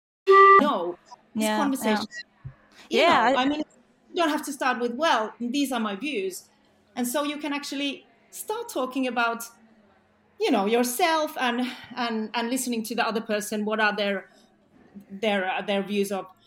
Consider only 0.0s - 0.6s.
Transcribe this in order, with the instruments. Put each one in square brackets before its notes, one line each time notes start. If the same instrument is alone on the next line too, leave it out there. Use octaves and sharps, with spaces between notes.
[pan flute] G4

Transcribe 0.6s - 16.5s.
know this yeah, conversation. Yeah, yeah know, I mean, you don't have to start with well, these are my views, and so you can actually start talking about you know yourself and and and listening to the other person. What are their their uh, their views of